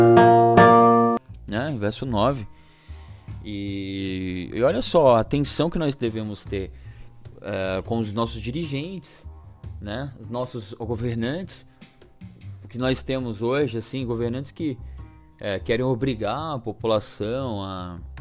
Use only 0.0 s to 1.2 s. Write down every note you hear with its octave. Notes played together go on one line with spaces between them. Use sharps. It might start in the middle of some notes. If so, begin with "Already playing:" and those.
Already playing: A#2 F5
A#3
A#3 D5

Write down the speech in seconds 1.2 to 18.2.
né? Verso 9. E, e olha só a atenção que nós devemos ter uh, com os nossos dirigentes, né? Os nossos governantes. O que nós temos hoje, assim, governantes que é, querem obrigar a população a,